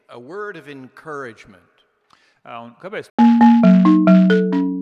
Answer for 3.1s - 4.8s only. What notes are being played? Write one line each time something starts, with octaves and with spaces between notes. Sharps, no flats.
A#3
A#3
F#3
D#4
F#3
A4
C#4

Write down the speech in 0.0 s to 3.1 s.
a word of encouragement. Un kāpēc